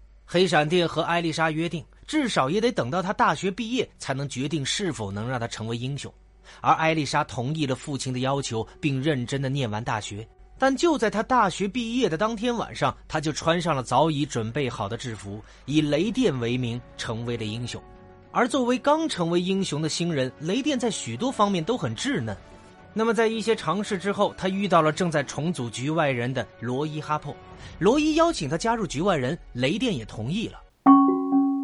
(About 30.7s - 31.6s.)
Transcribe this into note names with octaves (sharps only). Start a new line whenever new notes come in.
C#4 C#6
F#4
C#4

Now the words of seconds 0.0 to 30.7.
黑闪电和艾丽莎约定，至少也得等到他大学毕业才能决定是否能让他成为英雄。而艾丽莎同意了父亲的要求，并认真的念完大学。但就在他大学毕业的当天晚上，他就穿上了早已准备好的制服，以雷电为名成为了英雄。而作为刚成为英雄的新人，雷电在许多方面都很稚嫩。那么，在一些尝试之后，他遇到了正在重组局外人的罗伊·哈珀。罗伊邀请他加入局外人，雷电也同意了。